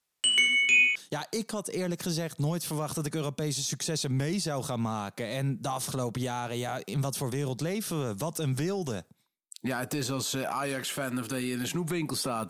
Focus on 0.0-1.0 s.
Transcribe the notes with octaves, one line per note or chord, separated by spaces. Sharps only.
F#7
C#7
D#7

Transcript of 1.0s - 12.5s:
Ja, ik had eerlijk gezegd nooit verwacht dat ik Europese successen mee zou gaan maken. En de afgelopen jaren, ja, in wat voor wereld leven we? Wat een wilde. Ja, het is als Ajax-fan of dat je in een snoepwinkel staat.